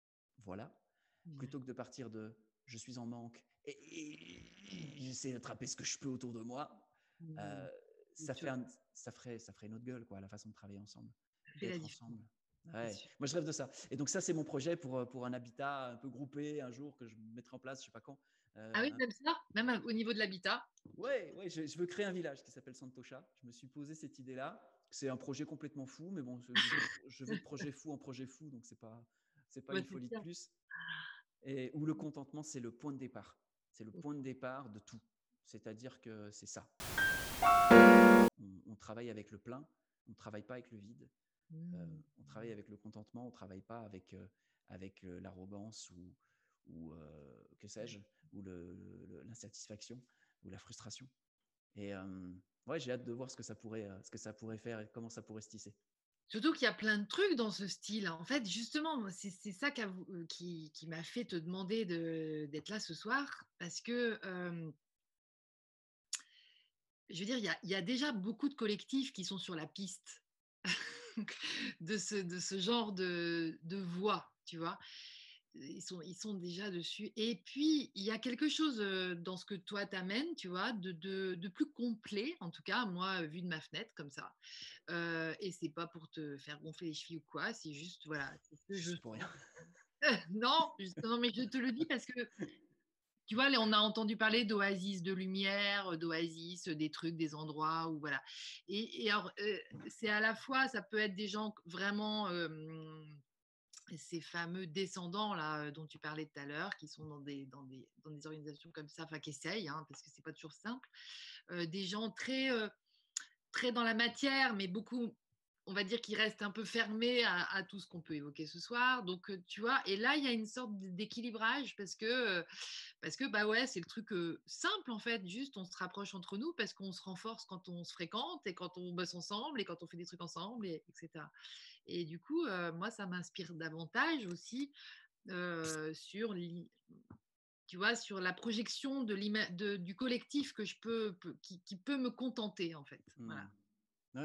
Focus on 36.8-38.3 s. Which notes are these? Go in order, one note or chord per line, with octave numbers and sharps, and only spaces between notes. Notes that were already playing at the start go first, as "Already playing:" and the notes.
G6
F5 C#6 E6
G3 G#3 A#3 F4 B4 C#5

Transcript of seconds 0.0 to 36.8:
voilà, plutôt que de partir de je suis en manque et, j'essaie d'attraper ce que je peux autour de moi, euh, ça, fait ça, ferait, ça ferait une autre gueule, quoi, la façon de travailler ensemble, d'être ensemble. Ouais. Moi, je rêve de ça. Et donc, ça, c'est mon projet pour, euh, pour un habitat un peu groupé un jour que je mettrai en place, je ne sais pas quand. ah oui, même ça? Même au niveau de l'habitat? Oui, ouais, je, je, veux créer un village qui s'appelle Santosha. Je me suis posé cette idée-là. C'est un projet complètement fou, mais bon, je, je veux de projet fou en projet fou, donc ce n'est pas, c'est pas une folie de plus. Et où le contentement, c'est le point de départ. C'est le point de départ de tout. C'est-à-dire que c'est ça.